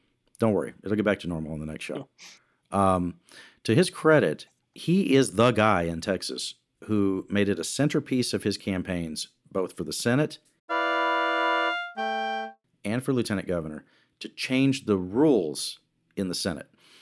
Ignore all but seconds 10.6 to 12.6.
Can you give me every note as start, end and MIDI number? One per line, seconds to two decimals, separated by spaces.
10.70 11.68 64
10.70 11.68 71
10.70 11.68 74
10.70 11.90 77
11.97 12.44 57
11.97 12.47 79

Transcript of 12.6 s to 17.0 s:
and for lieutenant governor, to change the rules in the Senate.